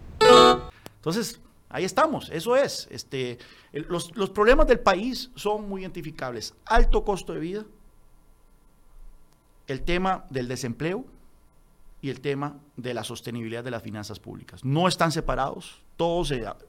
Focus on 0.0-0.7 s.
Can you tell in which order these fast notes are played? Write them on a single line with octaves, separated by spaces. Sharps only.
A4 B4 B3 F#4 E4